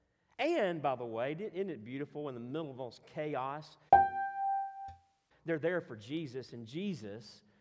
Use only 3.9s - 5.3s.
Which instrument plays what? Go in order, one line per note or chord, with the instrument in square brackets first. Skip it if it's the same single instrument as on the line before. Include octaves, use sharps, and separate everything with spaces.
[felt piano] G5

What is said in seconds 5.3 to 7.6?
They're there for Jesus, and Jesus